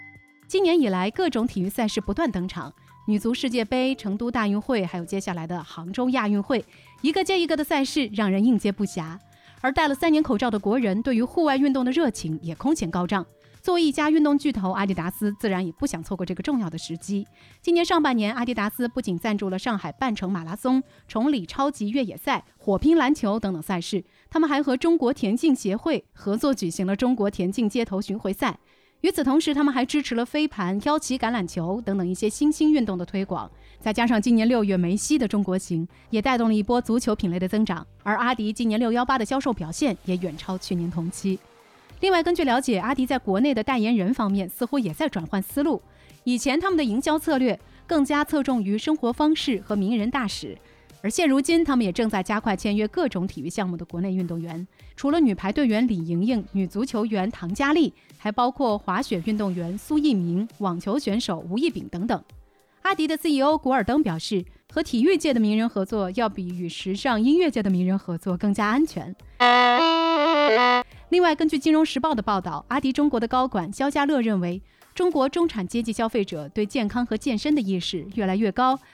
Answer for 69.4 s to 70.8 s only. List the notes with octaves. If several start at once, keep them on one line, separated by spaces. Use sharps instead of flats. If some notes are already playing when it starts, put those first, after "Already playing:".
Already playing: B3
E4
D4
E4
D4
A3
B3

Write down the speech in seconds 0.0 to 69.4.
今年以来，各种体育赛事不断登场，女足世界杯、成都大运会，还有接下来的杭州亚运会，一个接一个的赛事让人应接不暇。而戴了三年口罩的国人，对于户外运动的热情也空前高涨。作为一家运动巨头，阿迪达斯自然也不想错过这个重要的时机。今年上半年，阿迪达斯不仅赞助了上海半程马拉松、崇礼超级越野赛、火拼篮球等等赛事，他们还和中国田径协会合作举行了中国田径街头巡回赛。与此同时，他们还支持了飞盘、腰旗橄榄球等等一些新兴运动的推广。再加上今年六月梅西的中国行，也带动了一波足球品类的增长。而阿迪今年六幺八的销售表现也远超去年同期。另外，根据了解，阿迪在国内的代言人方面似乎也在转换思路。以前他们的营销策略更加侧重于生活方式和名人大使。而现如今，他们也正在加快签约各种体育项目的国内运动员，除了女排队员李盈莹、女足球员唐佳丽，还包括滑雪运动员苏翊鸣、网球选手吴亦丙等等。阿迪的 CEO 古尔登表示，和体育界的名人合作，要比与时尚音乐界的名人合作更加安全。